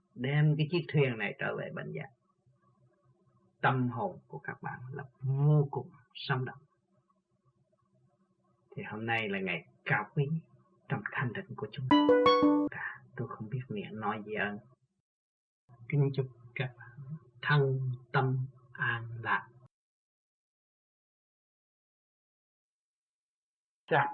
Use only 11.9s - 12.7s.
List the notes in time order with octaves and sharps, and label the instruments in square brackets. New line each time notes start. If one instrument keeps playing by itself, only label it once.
[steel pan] D4 B5
B4
B4 C#6
D4